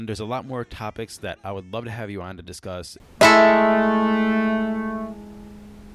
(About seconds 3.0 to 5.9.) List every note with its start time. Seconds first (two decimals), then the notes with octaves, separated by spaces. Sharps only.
3.21 G#3 A3 E4 A4 E5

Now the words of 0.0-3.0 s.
There's a lot more topics that I would love to have you on to discuss.